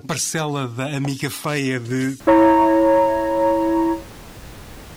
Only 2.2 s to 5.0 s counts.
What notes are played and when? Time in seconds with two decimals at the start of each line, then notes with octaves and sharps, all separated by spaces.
2.27 E4 C#5 A#5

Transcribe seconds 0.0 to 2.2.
parcela da Amiga Feia de